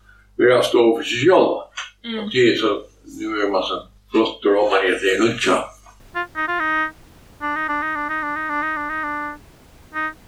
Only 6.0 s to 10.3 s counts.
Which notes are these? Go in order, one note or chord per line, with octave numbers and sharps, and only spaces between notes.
F4
D#4
F4
D#4
D4
D#4
D4
D#4
D4
D#4
D4
D#4
D4
D#4
D4
D#4
D4
D#4